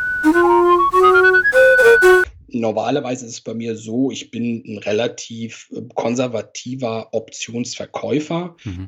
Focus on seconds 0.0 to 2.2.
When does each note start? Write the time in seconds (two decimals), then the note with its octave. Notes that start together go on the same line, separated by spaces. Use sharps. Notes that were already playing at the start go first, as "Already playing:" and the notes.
Already playing: F#6
0.24 D#4
0.33 F4 F#6
0.43 G#5
0.49 A#5
0.63 C6
0.78 C#6
0.93 F#4 C#6
1.03 D#6
1.13 F6
1.23 F#6
1.33 F#6
1.44 G#6
1.54 C5 F#6
1.78 C5
1.83 A#4
2.02 F#4